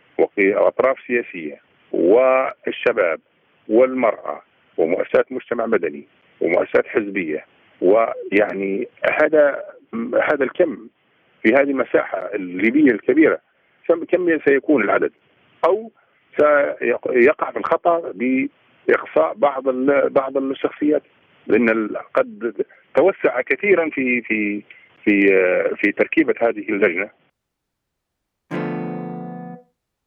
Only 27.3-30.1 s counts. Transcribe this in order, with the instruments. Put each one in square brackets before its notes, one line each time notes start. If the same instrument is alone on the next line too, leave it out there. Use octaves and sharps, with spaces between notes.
[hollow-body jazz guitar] D3 F3 A3 B3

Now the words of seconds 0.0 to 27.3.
واطراف سياسية والشباب والمرأة ومؤسسات مجتمع مدني ومؤسسات حزبية ويعني هذا هذا الكم في هذه المساحة الليبية الكبيرة كم سيكون العدد؟ أو سيقع في الخطأ بإقصاء بعض بعض الشخصيات؟ لأن قد توسع كثيرا في في في في تركيبة هذه اللجنة.